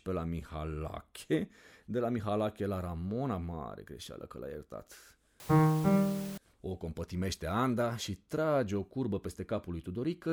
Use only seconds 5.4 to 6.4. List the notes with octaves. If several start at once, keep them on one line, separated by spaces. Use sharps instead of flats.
D#3
G3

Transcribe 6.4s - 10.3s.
O compătimește Anda și trage o curbă peste capul lui Tudorică